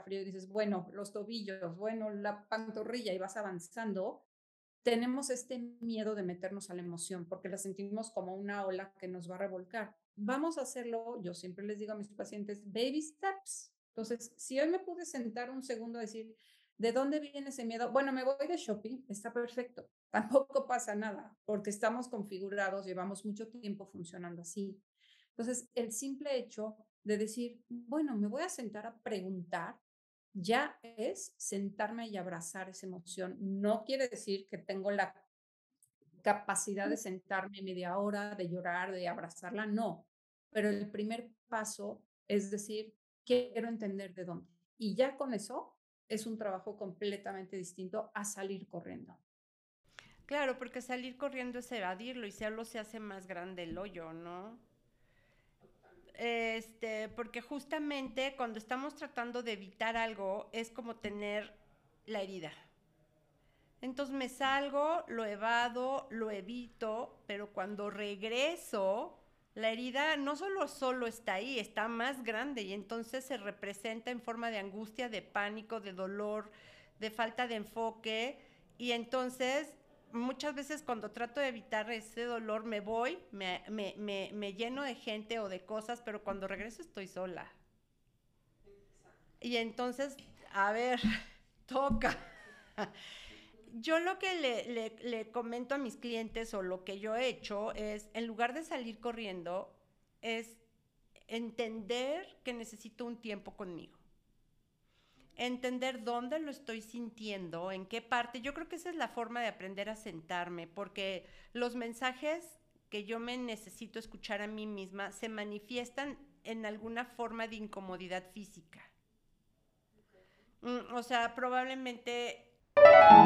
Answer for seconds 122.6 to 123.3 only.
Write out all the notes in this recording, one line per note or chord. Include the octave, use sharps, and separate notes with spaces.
D5
E5
F#5
G#5
E3 G#3 A5